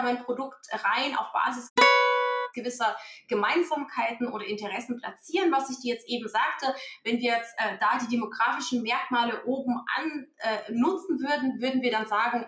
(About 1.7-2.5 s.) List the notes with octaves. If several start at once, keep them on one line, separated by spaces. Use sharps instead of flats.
B4 C#5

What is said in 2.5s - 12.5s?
gewisser Gemeinsamkeiten oder Interessen platzieren, was ich dir jetzt eben sagte. Wenn wir jetzt äh, da die demografischen Merkmale oben an äh, nutzen würden, würden wir dann sagen,